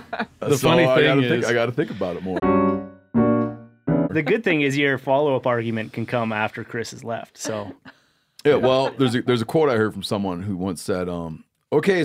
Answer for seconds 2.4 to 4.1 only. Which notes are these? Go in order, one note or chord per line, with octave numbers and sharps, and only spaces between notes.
G2 F#3 C#4 F#4
A#2 A#3 D4 F#4
C#3 E3 B3 D4